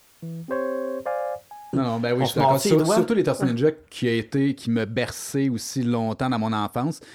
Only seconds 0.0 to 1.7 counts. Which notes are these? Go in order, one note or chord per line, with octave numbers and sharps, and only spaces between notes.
E3
C4 G4 C5 C#5
C5 D5 F5 G#5
G#5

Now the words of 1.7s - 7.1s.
non, non, ben oui, je suis Sur-. Surtout les Tortues Ninja qui a été, qui me bercé aussi longtemps dans mon enfance.